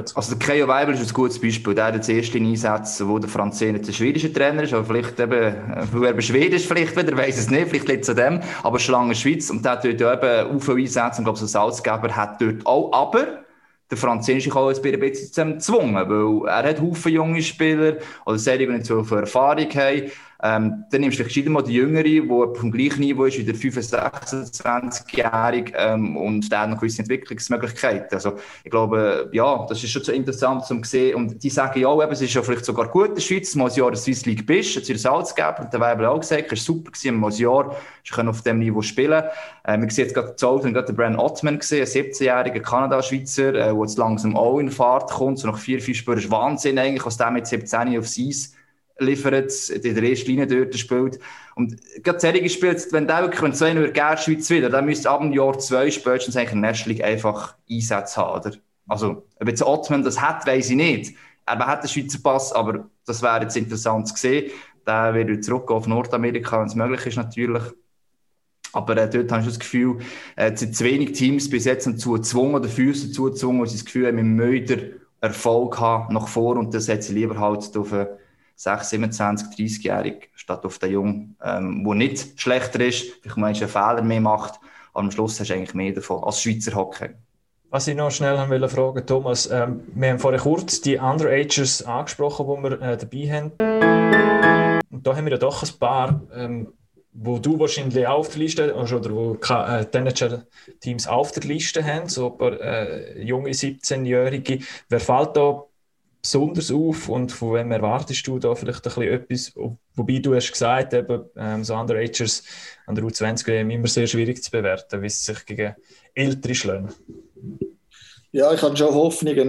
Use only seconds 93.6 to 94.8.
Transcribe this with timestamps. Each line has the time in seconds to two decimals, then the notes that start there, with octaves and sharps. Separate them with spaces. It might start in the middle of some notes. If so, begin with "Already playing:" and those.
Already playing: A3
93.81 E3 G#6
94.11 G#3 A6
94.42 E3 G#6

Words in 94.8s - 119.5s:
Und da haben wir ja doch ein paar, ähm, wo du wahrscheinlich auf der Liste hast, oder wo äh, die teams auf der Liste haben, so ein paar äh, junge 17-Jährige. Wer fällt da besonders auf und von wem erwartest du da vielleicht ein bisschen etwas? Wobei du hast gesagt, eben, ähm, so Underagers an der U20 WM immer sehr schwierig zu bewerten, wie sie sich gegen Ältere schlagen. Ja, ich habe schon Hoffnungen.